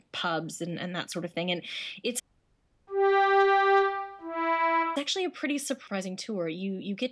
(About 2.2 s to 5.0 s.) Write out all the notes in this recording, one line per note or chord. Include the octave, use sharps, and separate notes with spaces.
G4
E4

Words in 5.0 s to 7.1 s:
actually a pretty surprising tour. You you get